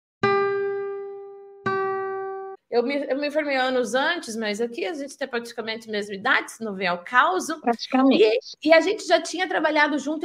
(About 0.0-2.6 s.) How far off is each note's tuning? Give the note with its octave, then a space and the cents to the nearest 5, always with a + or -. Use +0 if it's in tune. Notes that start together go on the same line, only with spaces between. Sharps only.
G4 +25
G4 -25